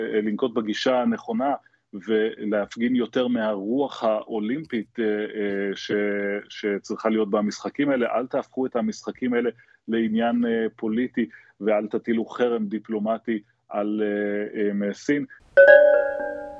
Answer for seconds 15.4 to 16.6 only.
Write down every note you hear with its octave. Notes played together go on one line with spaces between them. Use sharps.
C#5
D4 D5
B4
D4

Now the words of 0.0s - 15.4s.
לנקוט בגישה הנכונה ולהפגין יותר מהרוח האולימפית אה, אה, ש, שצריכה להיות במשחקים האלה. אל תהפכו את המשחקים האלה לעניין אה, פוליטי ואל תטילו חרם דיפלומטי על סין.